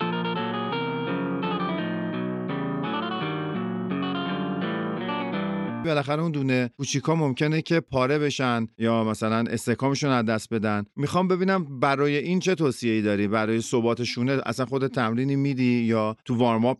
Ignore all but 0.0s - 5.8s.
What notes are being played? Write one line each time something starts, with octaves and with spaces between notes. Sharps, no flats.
A#2 F3 A4
A#4
A#4
A#2 F#3 A4
G#4
E2 C3 A#4
F#2 C#3 F3
F#2 D3 F3 A4
G#4
G4
E4
A2 F3 D#4
B2 F#3
E2 C#3 G3
A2 F#3 C#4
D4
F4
F#4
G2 D#3 G3
A#2 F#3
F#2 C#3
F#4
F4
F#2 D3 G3
A2 E3 G3
A#2 F#3
D4
C#4
G2 E3 G3 D4
A#2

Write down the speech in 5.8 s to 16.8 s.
بالاخره اون دونه کوچیکا ممکنه که پاره بشن یا مثلا استحکامشون از دست بدن. می‌خوام ببینم برای این چه توصیه‌ای داری؟ برای ثبات شونه اصلا خود تمرینی میدی یا تو warm up